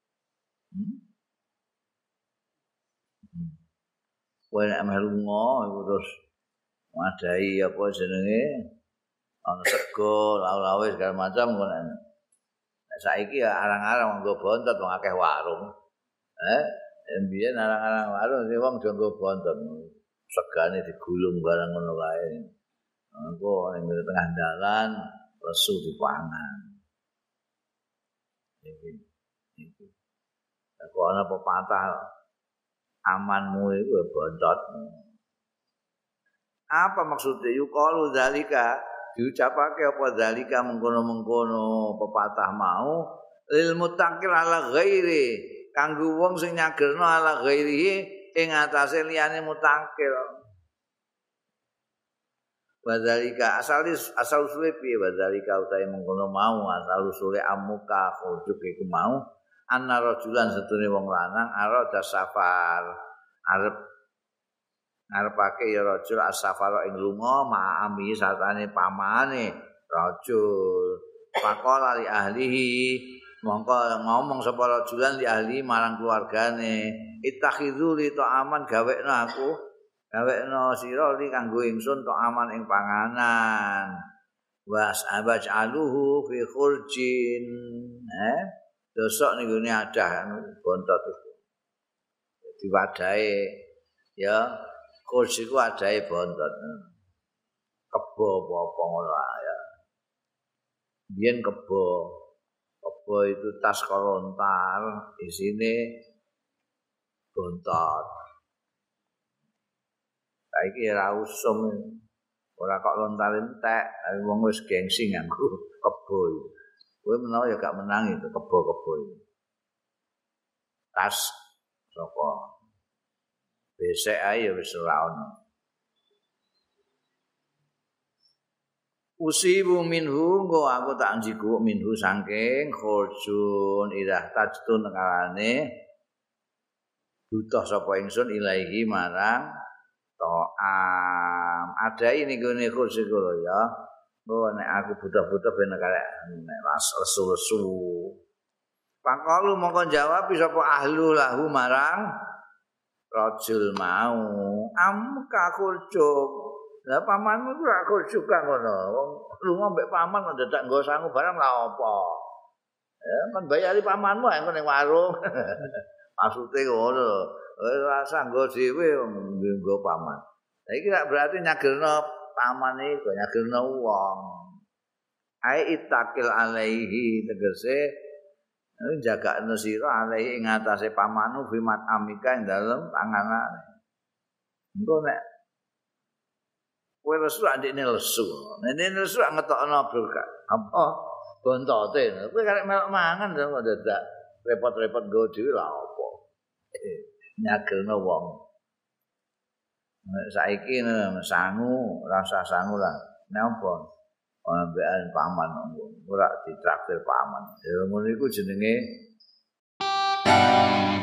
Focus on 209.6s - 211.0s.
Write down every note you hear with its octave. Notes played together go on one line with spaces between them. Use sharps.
G4
G2 B2 G3 D#4 F5 F#5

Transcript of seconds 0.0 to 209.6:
Hmm? kowe nek melunga iku terus madai apa jenenge? Ana sego lawe-lawe segala macam ngono nek saiki ya arang-arang nggo bontot wong akeh warung. Eh mbiyen arang-arang warung sing wong do bontot segane digulung barang ngono wae. Engko ning tengah dalan lesu dipangan. Iki. Iki. Aku ana pepatah amanmu iku bontot. Apa maksudnya yukalu zalika diucapake apa zalika mengkono-mengkono pepatah mau lil mutakil ala ghairi kanggo wong sing nyagerno ala ghairi ing atase liyane mutangkil. Wadalika asal asal usule piye? Wadalika utahe mengkono mau asal usule amuka khujuk iku mau. Anna rajulan sedune wong lanang arada safar arep ngarepake ya rajul as-safar ing lunga ma'ami satane pamane? Rajul. Faqala li ahlihi mongko ngomong sapa rajulan li ahli marang keluargane ittakhidhu li ta'aman gawekno aku gawekno sira li kanggo ingsun ta'aman ing panganan was abaj'aluhu fi khurjin eh dosok ning gone adah bontot itu. Diwadahi ya kursi ku adahe bontot. Kebo apa ngono ya. Biyen kebo. Kebo itu tas kolontar, isine bontot. Saiki ora usum. Ora kok lontar entek, wong wis gengsi nganggo kebo. Kowe menawa ya gak menang itu kebo-kebo. Tas sapa? Besek ae ya wis ora ono. Usibu minhu nggo aku tak njiku minhu saking khurjun idah tajtun kalane butuh sapa ingsun ilahi marang to'am. Ada ini gone khurjun ya. Oh, nek aku butuh-butuh ben karek nek lesu-lesu. Pakalu mongko jawab sapa ahlu lahu marang rajul mau. Am ka kurcuk. Lah pamanmu ora kurcuk kan ngono. Wong lunga mbek paman kok dadak nggo sangu barang la apa. Ya kan bayari pamanmu engko ning warung. Maksude ngono. Ora rasa nggo dhewe nggo paman. Lah iki berarti nyagelno paman iku nyagilno wong. Ai itakil alaihi tegese jaga sira alaihi ing atase pamanu fimat amika ing dalem panganane. Engko nek kowe lesu andine lesu. Nek lesu ngetokno berkah. Apa bontote. Kowe karek melok mangan kok dadak repot-repot go dhewe lha apa. Nyagilno wong. saiki sangu rasa sangu lah napa ambekan paman ora ditraktir paman ya ngono iku jenenge